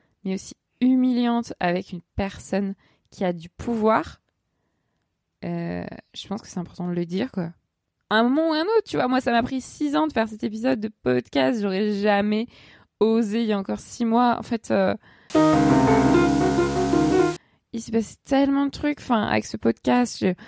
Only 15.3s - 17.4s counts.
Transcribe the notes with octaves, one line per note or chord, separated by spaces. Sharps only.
D#3 D#4
C#2
C3
C#2 A4
D#3
F4
C#2
C#2 F#4
C#2 F4
C#2 F#4
D#3 F4
D#3 F#4
F4